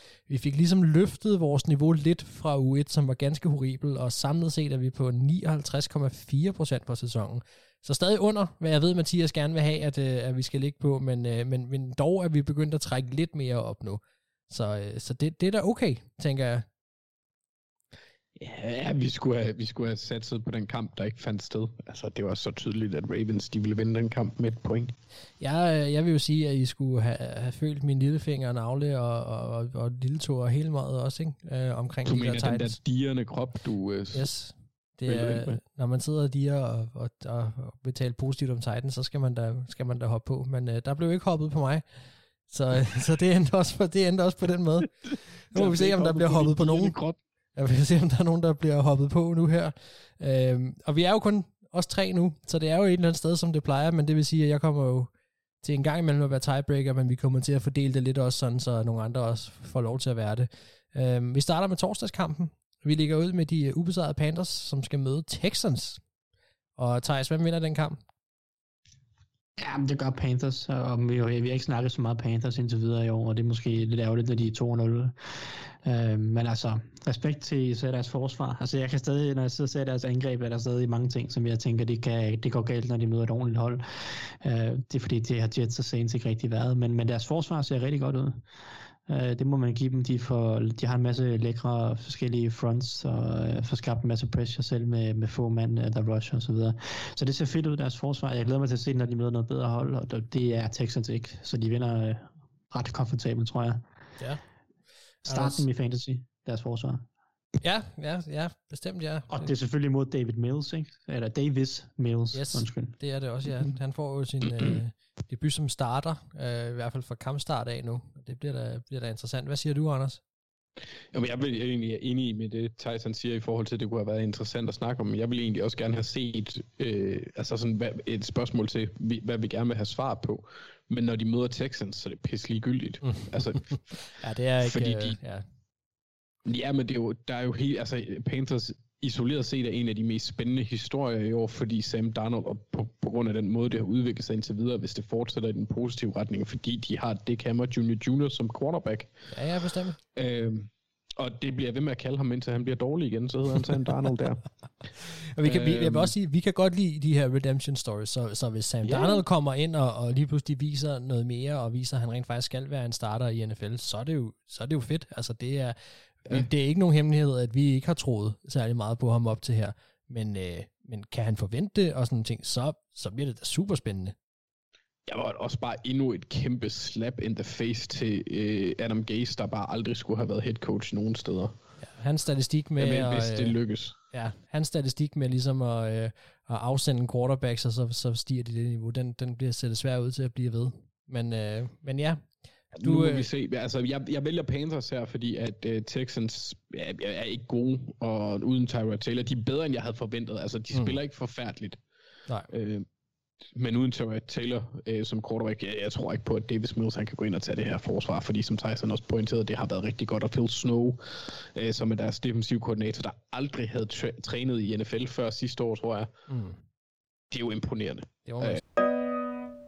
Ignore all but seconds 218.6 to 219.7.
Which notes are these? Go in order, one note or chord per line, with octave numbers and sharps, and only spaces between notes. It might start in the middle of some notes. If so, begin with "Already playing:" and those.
B3 D5 D#5 D#6